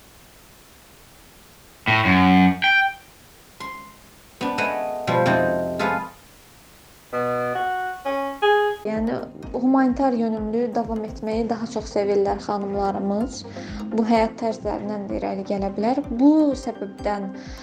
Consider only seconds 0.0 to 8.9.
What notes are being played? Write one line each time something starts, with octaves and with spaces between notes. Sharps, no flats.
A2
F#2
G5
C6
B3 D4
A3 B3 G#4 D#5 F#5
B2 F3 G3
F2 C3 C4 D#4
F4 G#4 A4 B4 F5
B2
F#4
C#4
G#4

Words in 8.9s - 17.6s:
Yəni humanitar yönümlü davam etməyi daha çox sevirlər xanımlarımız. Bu həyat tərzlərindən də irəli gələ bilər. Bu səbəbdən